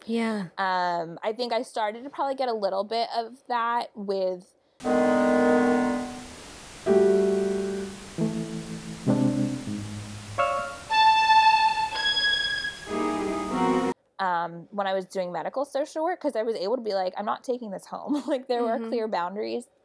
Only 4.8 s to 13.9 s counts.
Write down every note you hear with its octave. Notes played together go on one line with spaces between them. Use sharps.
A#2 D3 D#3 G#3 B3
G3 A3 F#4 G4 E5
E3 A3
C3 G#3 C4 D4
G#2
C#5 D5 F5 C#6 E6 F6
A5
G#6
G3 A#3 D#4 E4 G4 G#4
F3 G#3 B3 C4 F#4 A#4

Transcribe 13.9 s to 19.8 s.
um, when I was doing medical social work because I was able to be like, I'm not taking this home. like there mm-hmm. were clear boundaries